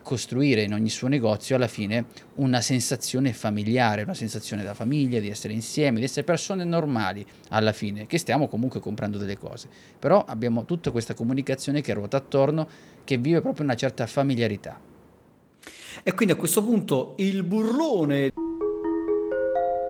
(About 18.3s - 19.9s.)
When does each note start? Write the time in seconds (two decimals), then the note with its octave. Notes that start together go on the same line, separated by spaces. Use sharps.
18.37 E4
18.61 G#4
18.84 E4
19.08 G#4
19.32 C5
19.55 F5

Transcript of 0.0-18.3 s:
costruire in ogni suo negozio alla fine una sensazione familiare, una sensazione da famiglia, di essere insieme, di essere persone normali alla fine, che stiamo comunque comprando delle cose. Però abbiamo tutta questa comunicazione che ruota attorno, che vive proprio una certa familiarità. E quindi a questo punto il burlone